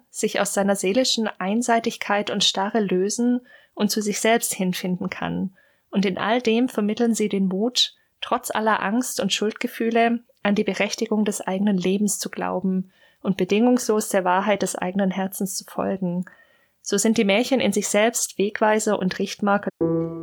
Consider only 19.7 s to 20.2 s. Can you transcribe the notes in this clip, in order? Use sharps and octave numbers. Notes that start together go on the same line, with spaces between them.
E3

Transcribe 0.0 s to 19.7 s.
sich aus seiner seelischen Einseitigkeit und Starre lösen und zu sich selbst hinfinden kann. Und in all dem vermitteln sie den Mut, trotz aller Angst und Schuldgefühle an die Berechtigung des eigenen Lebens zu glauben und bedingungslos der Wahrheit des eigenen Herzens zu folgen. So sind die Märchen in sich selbst Wegweiser und Richtmarker